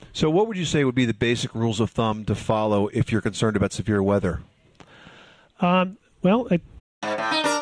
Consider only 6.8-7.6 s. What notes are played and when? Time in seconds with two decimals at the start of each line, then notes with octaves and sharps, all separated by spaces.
7.03 G#2
7.18 A2
7.31 D#4
7.44 D4 A#4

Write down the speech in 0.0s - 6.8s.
So, what would you say would be the basic rules of thumb to follow if you're concerned about severe weather? Um, well, uh,